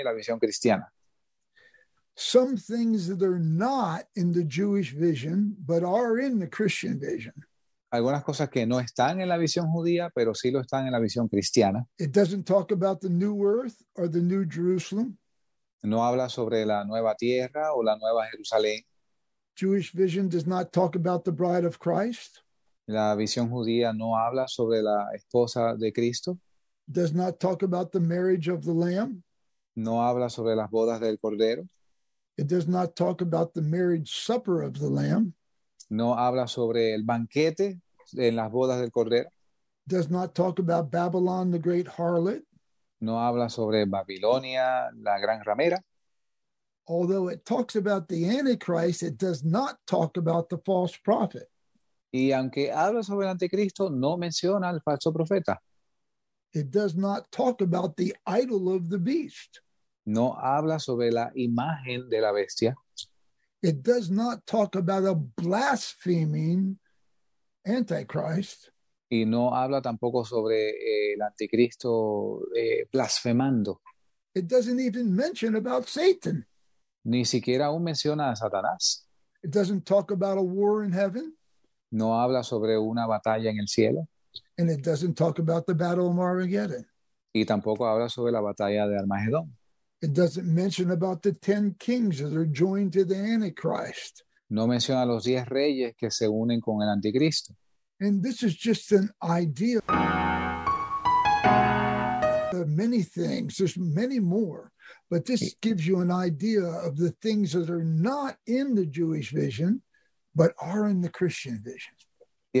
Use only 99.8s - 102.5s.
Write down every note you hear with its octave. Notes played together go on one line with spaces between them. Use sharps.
E2 D#3 F#3 D#6
C#6
B5
G#5
C#2 B2 G#3 F#5
D#5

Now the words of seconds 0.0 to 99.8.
y la visión cristiana. Some things that are not in the Jewish vision, but are in the Christian vision. Algunas cosas que no están en la visión judía, pero sí lo están en la visión cristiana. It doesn't talk about the new earth or the new Jerusalem. No habla sobre la nueva tierra o la nueva Jerusalén. Jewish vision does not talk about the bride of Christ, La visión judía no habla sobre la esposa de Cristo. does not talk about the marriage of the Lamb. No habla sobre las bodas del Cordero. It does not talk about the marriage supper of the Lamb. No habla sobre el banquete en las bodas del Cordero. Does not talk about Babylon, the great harlot, No habla sobre Babilonia, la gran ramera. although it talks about the Antichrist, it does not talk about the false prophet. Y aunque habla sobre el anticristo, no menciona al falso profeta. It does not talk about the idol of the beast. No habla sobre la imagen de la bestia. It does not talk about a blaspheming Antichrist. Y no habla tampoco sobre eh, el anticristo eh, blasfemando. It doesn't even mention about Satan. Ni siquiera aún menciona a Satanás. It doesn't talk about a war in heaven. No habla sobre una batalla en el cielo. And it doesn't talk about the battle of Armageddon. Y tampoco habla sobre la batalla de Armagedón. It doesn't mention about the 10 kings that are joined to the Antichrist. No menciona a los diez reyes que se unen con el anticristo. And this is just an idea